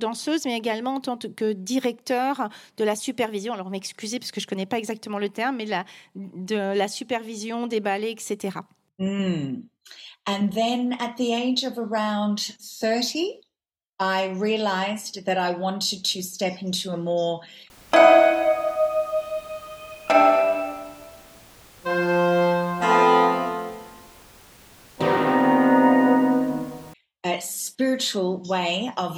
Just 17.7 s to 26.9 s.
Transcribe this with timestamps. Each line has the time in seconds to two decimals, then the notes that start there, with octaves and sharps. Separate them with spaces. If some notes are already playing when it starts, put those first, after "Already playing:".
17.93 E4 D#5 F#5
20.10 G3 D4 E5
21.86 F3 C5
22.80 F3 A3 B3 C4 F4
25.00 G2 D#3 F3 G#3 B3 C4 G4 A#5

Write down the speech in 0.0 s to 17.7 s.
danseuse, mais également en tant que directeur de la supervision. Alors m'excusez parce que je connais pas exactement le terme, mais de la supervision des ballets, etc. Mm. And then at the age of around 30, I realized that I wanted to step into a more